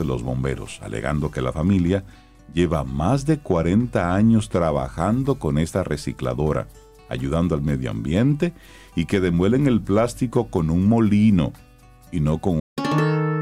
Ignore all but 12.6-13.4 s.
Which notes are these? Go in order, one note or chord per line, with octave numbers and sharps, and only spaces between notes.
C#4
D4
D#3
A4